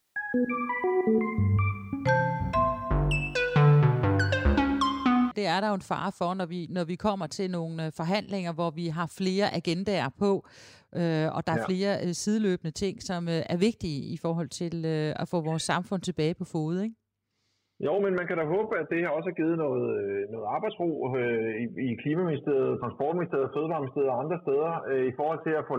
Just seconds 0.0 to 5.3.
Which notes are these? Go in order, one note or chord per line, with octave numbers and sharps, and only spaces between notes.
G#5
B3
D6
B5
F#4
A3
C6
G2
D6
C#4
C3 E3 C5 A5 G6
A#1 F#2 C3
G#1 B3 E5 C6
G1
E7
B4
D3
B2
G2
F#6
C5
C#2
C#4
C6
B3